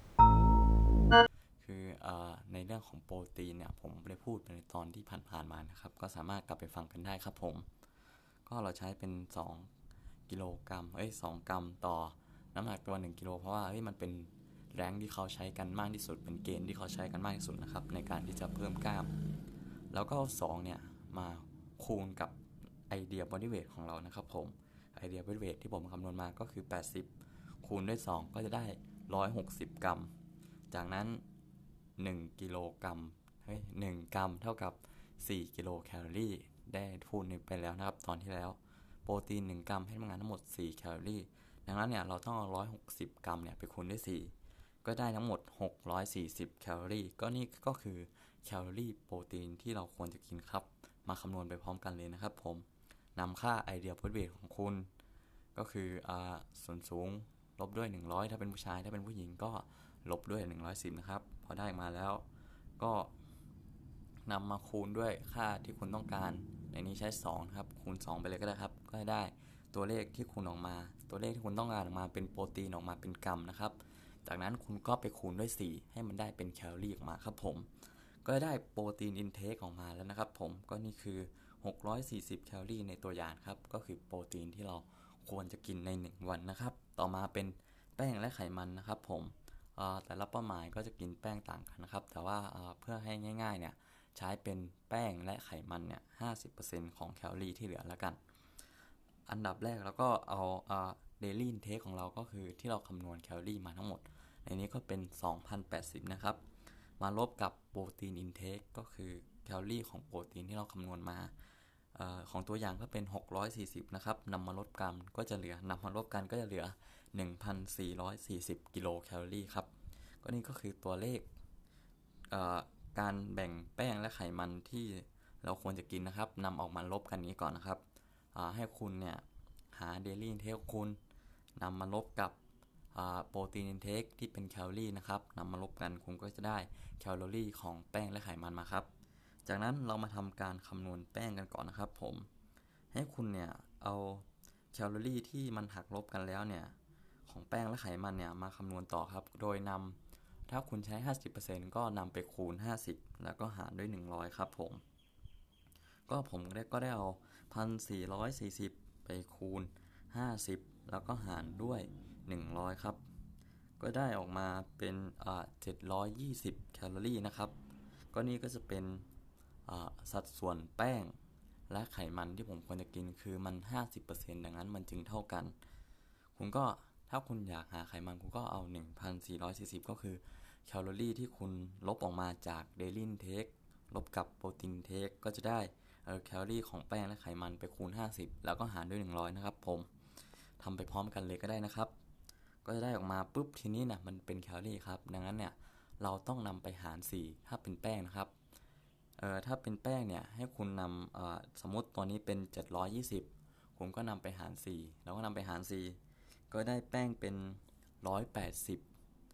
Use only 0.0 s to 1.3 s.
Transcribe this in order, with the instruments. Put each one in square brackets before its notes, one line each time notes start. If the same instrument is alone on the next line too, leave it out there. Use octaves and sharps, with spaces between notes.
[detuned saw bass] A1 [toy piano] A#5 E6
[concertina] A#3 F#6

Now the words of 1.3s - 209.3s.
คืออในเรื่องของโปรตีนเนี่ยผมได้พูดไปในตอนที่ผ่านๆมานะครับ ก็สามารถกลับไปฟังกันได้ครับผมก็เราใช้เป็น 2 กิโลกรัมเอ้ย2กรัมต่อ น้ำหนักตัว 1 กิโล เพราะว่าเฮ้ยมันเป็น แรงที่เขาใช้กันมากที่สุด เป็นเกณฑ์ที่เขาใช้กันมากที่สุดนะครับ ในการที่จะเพิ่มกล้าม แล้วก็เอา2เนี่ย มาคูณกับ ideal body weight ของเรานะครับผม ideal body weight ที่ผมคำนวณมาก็คือ 80 คูณด้วย 2 ก็จะได้ 160 กรัม จากนั้น 1 กิโลกรัม เฮ้ย1กรัมเท่ากับ 4 กิโลแคลอรี่ ได้พูดไปแล้วนะครับ ตอนที่แล้ว โปรตีน 1 กรัมให้พลังงานทั้งหมด 4 แคลอรี่ ดังนั้นเนี่ยเราต้องเอา 160 กรัมเนี่ยไปคูณด้วย 4 ก็ได้ทั้งหมด 640 แคลอรี่ ก็นี่ก็คือ แคลอรี่โปรตีนที่เราควรจะกินครับมาคำนวณไปพร้อมกันเลยนะครับผมนำค่าไอเดียโพสเวทของคุณก็คืออ่าส่วนสูง ลบด้วย 100 ถ้าเป็นผู้ชาย ถ้าเป็นผู้หญิงก็ ลบด้วย 110 นะครับ พอได้มาแล้ว ก็นำมาคูณด้วยค่าที่คุณต้องการ ในนี้ใช้2ครับคูณ 2 ไปเลยก็ได้ครับ ก็ได้ ตัวเลขที่คุณออกมาตัวเลขที่คุณต้องการออกมาเป็นโปรตีนออกมาเป็นกรัมนะครับ จากนั้นคุณก็ไปคูณด้วย 4 ให้มันได้เป็นแคลอรี่ออกมาครับผม ก็ได้ protein intake ออกมาแล้วนะครับผมก็นี่คือ 640 แคลอรี่ในตัวอย่างครับ ก็คือโปรตีนที่เรา ควรจะกินใน 1 วันนะครับ ต่อมาเป็น แป้งและไขมันนะครับผมแต่ละเป้าหมายก็จะกินแป้งต่างกันนะครับ แต่ว่าเพื่อให้ง่าย ๆเนี่ยใช้เป็นแป้งและไขมันเนี่ย 50%ของแคลอรี่ที่เหลือแล้วกัน อันดับแรกเราก็เอา daily intake ของเราก็คือที่เราคำนวณแคลอรี่มาทั้งหมด ในนี้ก็เป็น 2,080 นะครับ มาลบกับ protein intake ก็คือ แคลอรี่ของโปรตีนที่เราคำนวณมาเออของตัวอย่างก็เป็น 640 นะครับนำมาลดกันก็จะเหลือนำมาลบกันก็จะเหลือ 1,440 กิโลแคลอรี่ครับ ก็นี่ก็คือตัวเลขการแบ่งแป้งและไขมันที่เราควรจะกินนะครับนำออกมาลบกันนี้ก่อนนะครับให้คุณเนี่ย หา daily intake คุณ นำมาลบกับ protein intake ที่เป็นแคลอรี่นะครับนำมาลบกันคุณก็จะได้ แคลอรี่ของแป้งและไขมันมาครับจากนั้นเรามาทำการคำนวณแป้งกันก่อนนะครับผมให้คุณเนี่ยเอาแคลอรี่ที่มันหักลบกันแล้วเนี่ยของแป้งและไขมันเนี่ยมาคำนวณต่อครับ โดยนำถ้าคุณใช้ 50%ก็นำไปคูณ 50 แล้วก็หารด้วย 100 ครับผม ก็ผมก็ได้เอา 1,440 ไปคูณ 50 แล้วก็หารด้วย 100 ครับ ก็ได้ออกมาเป็นอ่า 720 แคลอรี่นะครับ ก็นี่ก็จะเป็นสัดส่วนแป้งและไขมันที่ผมควรจะกินคือมัน 50%ดังนั้นมันจึงเท่ากัน คุณก็ถ้าคุณอยากหาไขมันคุณก็เอา 1,440 ก็คือ แคลอรี่ที่คุณลบออกมาจากเดลินเทคลบกับโปรตีนเทคก็จะได้ แคลอรี่ของแป้งและไขมันไปคูณ 50 แล้วก็หารด้วย 100 นะครับผม ทำไปพร้อมกันเลยก็ได้นะครับก็จะได้ออกมาปุ๊บทีนี้นะมันเป็นแคลอรี่ครับ ดังนั้นเนี่ย เราต้องนำไปหาร 4 ถ้าเป็นแป้งนะครับ เอ่อถ้าเป็นแป้งเนี่ยให้คุณนำเอ่อสมมติตัวนี้เป็น 720คุณก็นำไปหาร 4 แล้วก็นำไปหาร 4 ก็ได้แป้งเป็น 180